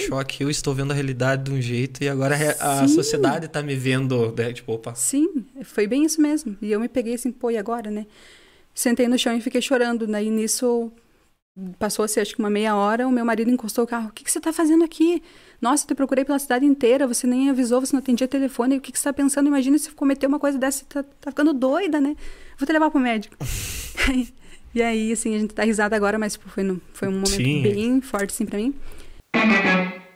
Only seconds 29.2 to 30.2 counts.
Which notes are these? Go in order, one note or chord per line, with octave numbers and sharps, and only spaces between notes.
A3
G3
F#3